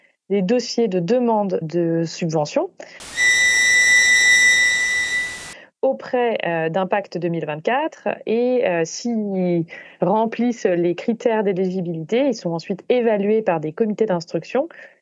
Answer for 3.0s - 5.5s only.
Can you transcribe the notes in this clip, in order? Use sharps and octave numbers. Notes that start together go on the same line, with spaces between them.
A#6 B6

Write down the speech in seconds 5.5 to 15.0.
auprès euh, d'Impact 2024 et euh, s'ils remplissent les critères d'éligibilité, ils sont ensuite évalués par des comités d'instruction